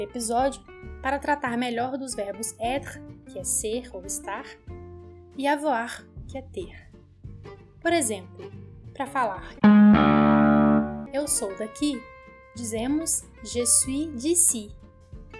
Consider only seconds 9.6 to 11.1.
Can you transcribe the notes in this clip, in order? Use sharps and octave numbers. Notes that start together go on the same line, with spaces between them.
G#3
D2